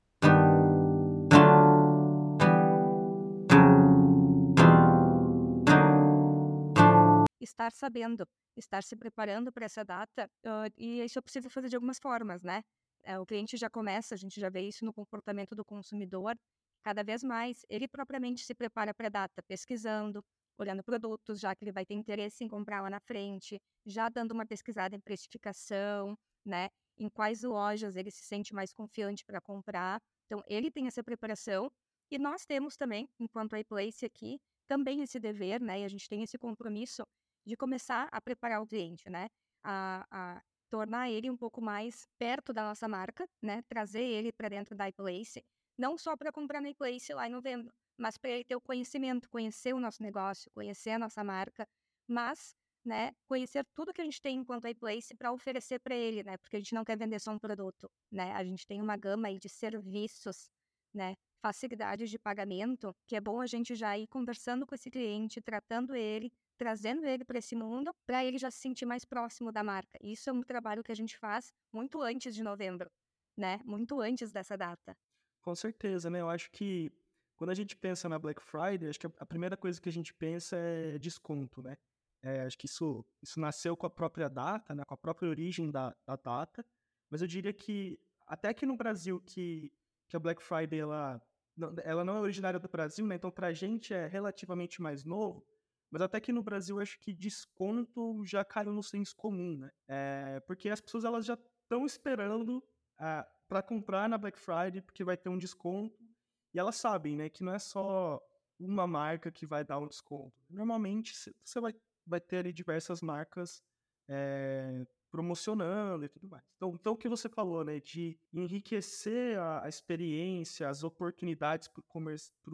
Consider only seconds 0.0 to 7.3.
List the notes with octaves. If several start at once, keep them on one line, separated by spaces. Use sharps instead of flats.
G2 D#3 G3 B3
D3 F#3 A3 D4 F4
E3 G3 B3
F2 C#3 F#3
E2 B2 G3 C4 F4
D3 F#3 A#3 D#4
A2 F3 A3 D4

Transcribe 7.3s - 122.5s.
Estar sabendo estar se preparando para essa data, uh, e isso é possível fazer de algumas formas, né? Uh, o cliente já começa, a gente já vê isso no comportamento do consumidor, cada vez mais ele propriamente se prepara para a data, pesquisando, olhando produtos, já que ele vai ter interesse em comprar lá na frente, já dando uma pesquisada em precificação, né? Em quais lojas ele se sente mais confiante para comprar. Então, ele tem essa preparação e nós temos também, enquanto iPlace aqui, também esse dever, né? E a gente tem esse compromisso de começar a preparar o cliente, né? A, a tornar ele um pouco mais perto da nossa marca, né? Trazer ele para dentro da iPlace, não só para comprar na iPlace lá em novembro, mas para ele ter o conhecimento, conhecer o nosso negócio, conhecer a nossa marca, mas, né, conhecer tudo que a gente tem enquanto iPlace para oferecer para ele, né? Porque a gente não quer vender só um produto, né? A gente tem uma gama aí de serviços, né? Facilidades de pagamento, que é bom a gente já ir conversando com esse cliente, tratando ele trazendo ele para esse mundo, para ele já se sentir mais próximo da marca. Isso é um trabalho que a gente faz muito antes de novembro, né? Muito antes dessa data. Com certeza, né? Eu acho que quando a gente pensa na Black Friday, acho que a primeira coisa que a gente pensa é desconto, né? É, acho que isso, isso nasceu com a própria data, né? com a própria origem da, da data, mas eu diria que até aqui no Brasil, que, que a Black Friday ela ela não é originária do Brasil, né? então para a gente é relativamente mais novo, mas até que no Brasil acho que desconto já caiu no senso comum, né? É, porque as pessoas elas já estão esperando ah, para comprar na Black Friday porque vai ter um desconto e elas sabem, né, que não é só uma marca que vai dar um desconto. Normalmente você vai, vai ter ali diversas marcas é, promocionando e tudo mais. Então, então, o que você falou, né, de enriquecer a, a experiência, as oportunidades para